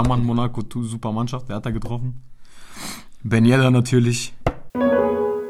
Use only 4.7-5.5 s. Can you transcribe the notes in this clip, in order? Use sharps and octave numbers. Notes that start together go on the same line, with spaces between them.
B3
C#5
A#3
B4
G#4